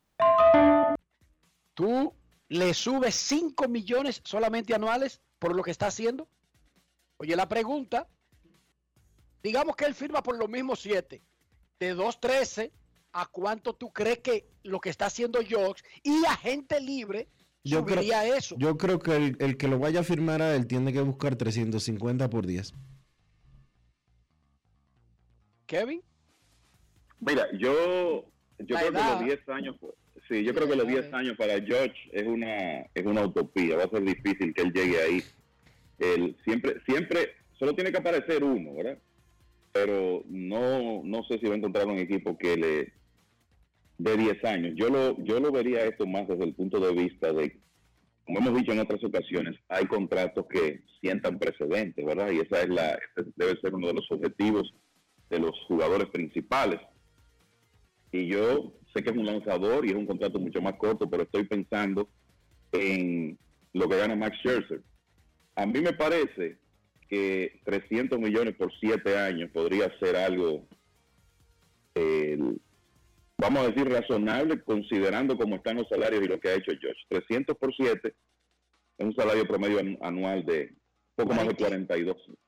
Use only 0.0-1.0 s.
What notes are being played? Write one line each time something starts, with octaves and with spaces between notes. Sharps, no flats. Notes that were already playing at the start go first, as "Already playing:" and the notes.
E5 C6
E5 D#6
D4